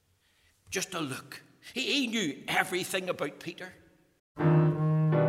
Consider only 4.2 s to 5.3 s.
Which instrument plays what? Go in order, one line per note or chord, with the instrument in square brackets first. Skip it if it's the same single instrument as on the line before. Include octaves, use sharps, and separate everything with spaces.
[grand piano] F2 D3 F3 [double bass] D#3
[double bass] D#3
[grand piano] B2 G3 B3 D4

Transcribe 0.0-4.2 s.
just a look. He, he knew everything about Peter.